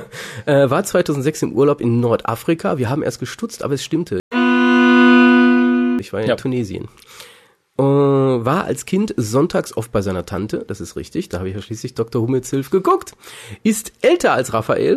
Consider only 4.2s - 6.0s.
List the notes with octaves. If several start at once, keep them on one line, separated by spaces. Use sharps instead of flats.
B3 F4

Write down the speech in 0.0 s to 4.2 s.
äh, war 2006 im Urlaub in Nordafrika. Wir haben erst gestutzt, aber es stimmte.